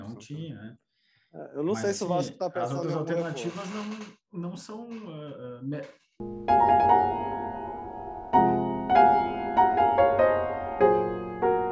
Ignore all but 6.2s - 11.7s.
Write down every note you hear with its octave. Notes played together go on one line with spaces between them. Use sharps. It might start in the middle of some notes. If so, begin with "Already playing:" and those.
Already playing: A#2 G#3
F5 G#5
A#5
F5 G#5
G#5
F#5 A#5
C3 F3 G#3 F#5 A#5
F#5
F5 G#5
F#5 A#5
F5 G#5
C#5 F5
C5 D#5
A#2 F#3 G#4 C5
F#4 A#4